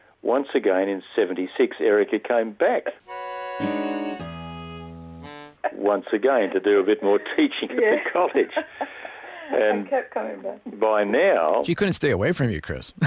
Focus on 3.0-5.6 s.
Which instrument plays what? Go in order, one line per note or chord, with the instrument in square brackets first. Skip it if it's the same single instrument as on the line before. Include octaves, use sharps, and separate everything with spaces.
[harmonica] F#4 B4 C#5
[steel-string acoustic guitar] G#3 D4 D#4
[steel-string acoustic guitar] E2 [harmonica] G#4
[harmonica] D3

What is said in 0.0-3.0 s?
once again in 76, Erica came back